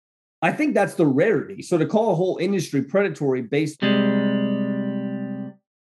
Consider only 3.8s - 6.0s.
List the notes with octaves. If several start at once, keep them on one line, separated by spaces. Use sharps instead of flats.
C3 G3 G#3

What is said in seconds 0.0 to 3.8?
I think that's the rarity. So to call a whole industry predatory based